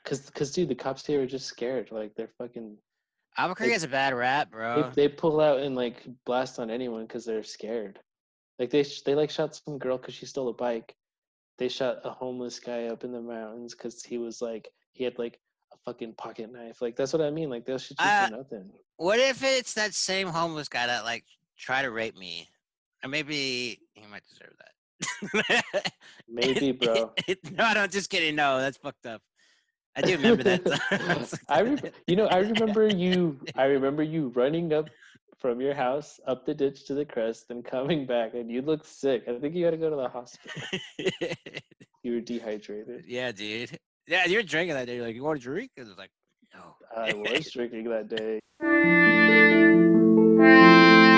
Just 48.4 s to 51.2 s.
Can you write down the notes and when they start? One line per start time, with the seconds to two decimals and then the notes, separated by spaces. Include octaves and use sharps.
48.62 D4 E4
48.84 F3
49.06 A3
49.28 A4
49.51 E4
49.74 F3
49.95 A3
50.17 A4
50.39 C4 E4
50.61 F3
50.83 A3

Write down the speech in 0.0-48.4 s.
Cause, cause dude, the cops here are just scared. Like they're fucking. Albuquerque They- has a bad rap, bro. They, they pull out and like blast on anyone because they're scared. Like they they like shot some girl because she stole a bike. They shot a homeless guy up in the mountains because he was like he had like a fucking pocket knife. Like that's what I mean. Like they'll shoot you Uh, for nothing. What if it's that same homeless guy that like tried to rape me? Or maybe he might deserve that. Maybe, bro. no, I don't. Just kidding. No, that's fucked up. I do remember that. I re- you know I remember you I remember you running up from your house up the ditch to the crest and coming back and you looked sick. I think you had to go to the hospital. You were dehydrated. yeah, dude. Yeah, you're drinking that day. You're like, you want to drink? And it's like, no. I was drinking that day.